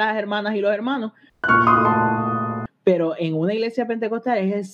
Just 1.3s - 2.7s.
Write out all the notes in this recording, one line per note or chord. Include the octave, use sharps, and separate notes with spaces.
F#6
A#2 C#6 F6
C6 D#6
A3 D#4
A5 C6